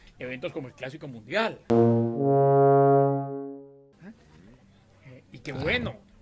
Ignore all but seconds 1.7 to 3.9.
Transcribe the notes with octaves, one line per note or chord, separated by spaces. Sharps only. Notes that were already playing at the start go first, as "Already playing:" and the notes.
Already playing: A#2
C#3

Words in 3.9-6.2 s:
¿eh? Eh, y qué bueno.